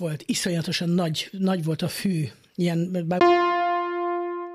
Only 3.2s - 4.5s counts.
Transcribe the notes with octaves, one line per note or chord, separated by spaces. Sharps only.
F4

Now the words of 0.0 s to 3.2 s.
volt, iszonyatosan nagy, nagy volt a fű, ilyen, bár